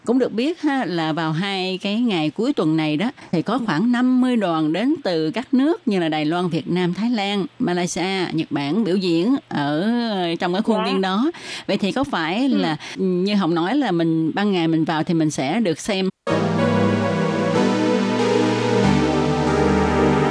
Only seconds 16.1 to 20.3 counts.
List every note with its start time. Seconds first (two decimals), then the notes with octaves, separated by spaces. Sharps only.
16.27 G#2 E3 G3 A#3 C#5 D#5
16.58 B4 C#5
17.55 A#2 G3 B3 D#4 A4 B4
18.19 G#4 A#4
18.83 D#2 D3 G3 B3 D#4 G4 A4
19.47 G#4 A#4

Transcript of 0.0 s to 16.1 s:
Cũng được biết ha là vào hai cái ngày cuối tuần này đó thì có khoảng 50 đoàn đến từ các nước như là Đài Loan, Việt Nam, Thái Lan, Malaysia, Nhật Bản biểu diễn ở trong cái khuôn Dạ. viên đó vậy thì có phải Ừ. là như Hồng nói là mình ban ngày mình vào thì mình sẽ được xem